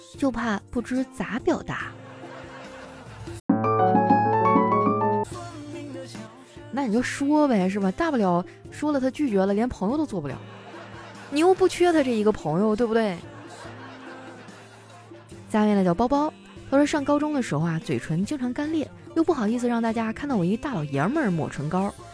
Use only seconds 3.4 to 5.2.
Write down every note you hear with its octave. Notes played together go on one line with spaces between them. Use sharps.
A2
A3 D6
F#3 F#5
A2 G#5
A2 G#5
A3
A5
F#3 C#6
A2 B5
G#3 C#6
A2 D6
G#3 A5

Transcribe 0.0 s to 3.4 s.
就怕不知咋表达。